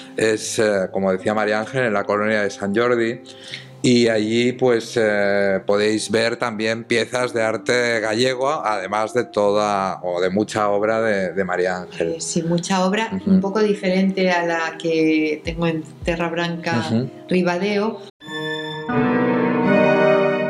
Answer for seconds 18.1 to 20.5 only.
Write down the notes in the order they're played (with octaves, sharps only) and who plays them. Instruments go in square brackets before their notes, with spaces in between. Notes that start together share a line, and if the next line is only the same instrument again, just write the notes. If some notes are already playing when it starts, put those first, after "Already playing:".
[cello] D#3 [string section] A6
[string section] C2 D3 [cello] D#3 F#3 [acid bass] B3
[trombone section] G3 [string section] D#5 F#5